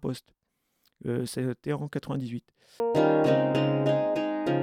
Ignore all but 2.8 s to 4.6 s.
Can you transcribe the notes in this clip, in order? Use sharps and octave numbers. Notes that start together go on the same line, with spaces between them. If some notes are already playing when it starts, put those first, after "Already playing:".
Already playing: A#3
D#3 G3 C#4 F4
C#3 G#3 C4 D#4
C#3 G#3 C4 D#4
G#3 D#4 G#4
G#3 D#4 G#4
C#3 F3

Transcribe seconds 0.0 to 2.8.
poste. C'était en 98.